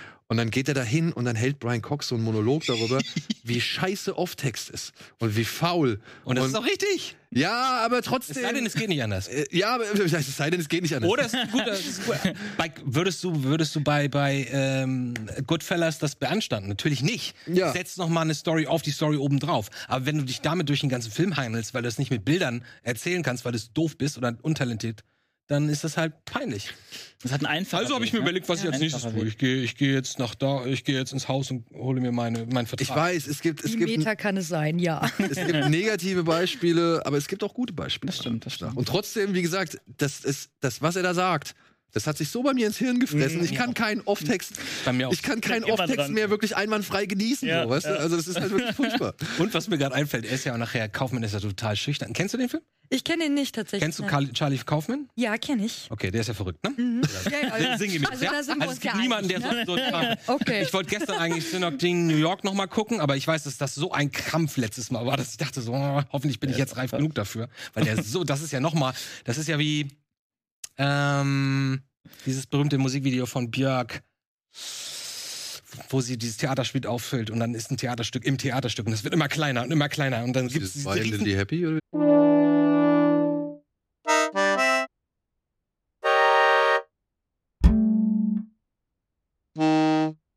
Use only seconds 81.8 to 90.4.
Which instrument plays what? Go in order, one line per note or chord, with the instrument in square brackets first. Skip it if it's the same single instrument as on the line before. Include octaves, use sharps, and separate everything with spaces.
[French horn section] E3 D4
[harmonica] D#4 A#4 E5
G3 D4
C4 E5
[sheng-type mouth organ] G4 A#4 C#5 D#5 G5 A#5
[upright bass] G3 A3
[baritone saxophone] D#3